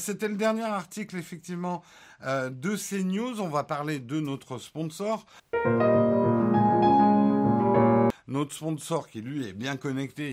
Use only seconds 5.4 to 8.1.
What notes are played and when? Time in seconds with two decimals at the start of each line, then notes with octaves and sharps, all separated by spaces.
5.53 A#4
5.65 A#2 C5
5.80 G3 D#5
5.94 A#2
6.10 G3
6.24 A#2
6.40 F3 G#3
6.54 A#2 G#5
6.69 F3 G#3
6.82 C#3 G#5
6.99 G#3
7.15 C#3
7.30 G#3
7.44 A#2
7.60 G3
7.74 A#2 C#5
7.89 G3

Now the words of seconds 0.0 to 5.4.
C'était le dernier article effectivement euh, de ces news. On va parler de notre sponsor,